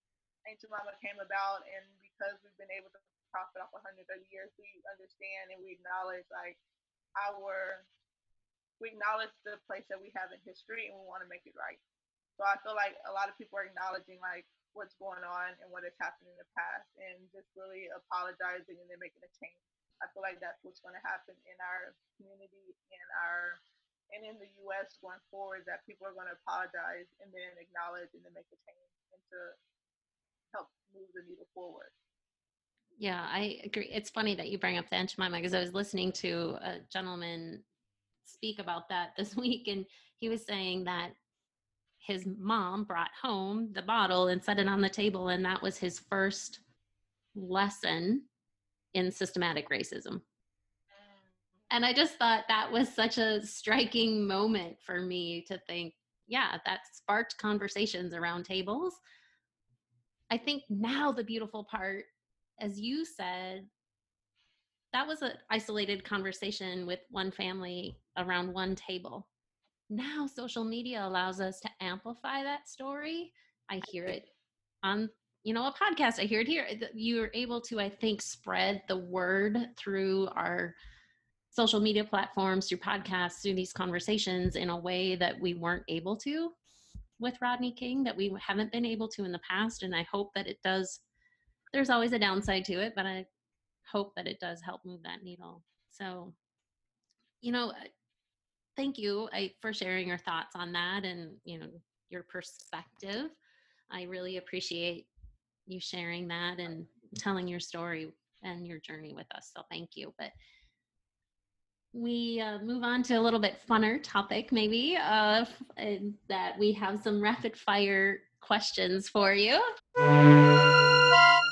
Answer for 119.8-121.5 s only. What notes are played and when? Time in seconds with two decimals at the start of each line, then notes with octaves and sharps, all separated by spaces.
119.96 D3 B4
120.40 F6
121.11 F5 B5 C6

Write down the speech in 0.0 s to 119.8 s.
Aunt Jemima came about and because we've been able to profit off 130 years, we understand and we acknowledge like our we acknowledge the place that we have in history and we want to make it right. So I feel like a lot of people are acknowledging like what's going on and what has happened in the past and just really apologizing and then making a change. I feel like that's what's going to happen in our community and our and in the US going forward that people are going to apologize and then acknowledge and then make a change and to help move the needle forward. Yeah, I agree. It's funny that you bring up the Aunt Jemima because I was listening to a gentleman speak about that this week, and he was saying that his mom brought home the bottle and set it on the table, and that was his first lesson in systematic racism. And I just thought that was such a striking moment for me to think, yeah, that sparked conversations around tables. I think now the beautiful part, as you said, that was an isolated conversation with one family around one table. Now, social media allows us to amplify that story. I hear it on, you know, a podcast. I hear it here. You're able to, I think, spread the word through our social media platforms, through podcasts, through these conversations in a way that we weren't able to with Rodney King, that we haven't been able to in the past. And I hope that it does. There's always a downside to it, but I hope that it does help move that needle. So, you know, thank you I, for sharing your thoughts on that and, you know, your perspective. I really appreciate you sharing that and telling your story and your journey with us. So thank you. But we uh, move on to a little bit funner topic, maybe, uh, that we have some rapid fire questions for you